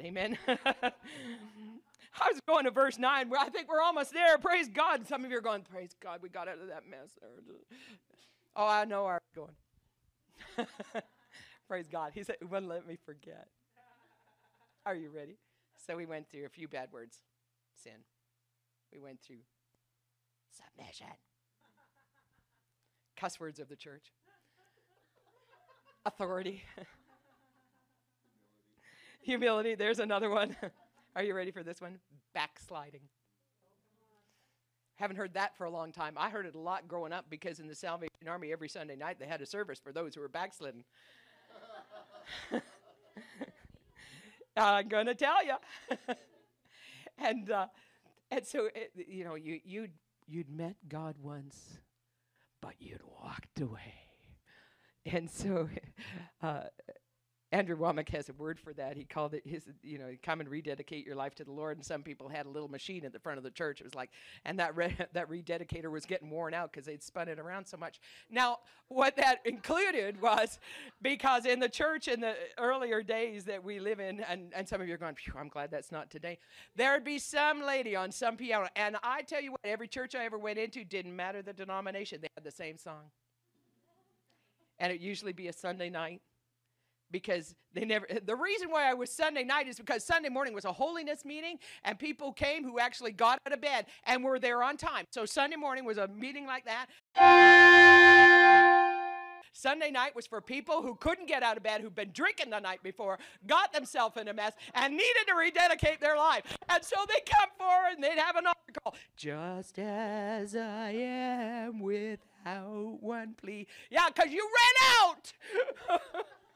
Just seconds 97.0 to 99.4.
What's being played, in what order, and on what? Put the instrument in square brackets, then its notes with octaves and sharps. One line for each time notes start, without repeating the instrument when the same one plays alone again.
[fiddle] F4 G5